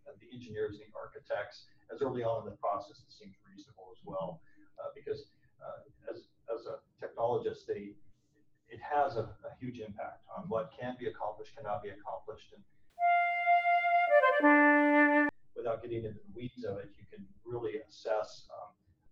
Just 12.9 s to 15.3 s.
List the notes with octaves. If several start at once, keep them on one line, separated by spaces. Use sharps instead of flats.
F5
D5
C5
D5
D4